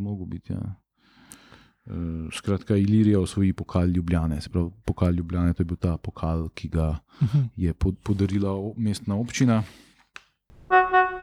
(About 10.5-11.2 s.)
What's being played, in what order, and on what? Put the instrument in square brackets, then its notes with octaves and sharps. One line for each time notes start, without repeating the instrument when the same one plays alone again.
[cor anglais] F#4
F#4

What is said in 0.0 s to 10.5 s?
mogel biti. Ja. Uh, skratka, Ilirija osvoji pokal Ljubljane, pravi, pokal Ljubljane, to je bil ta pokal, ki ga Mhm. je pod, podarila mestna občina.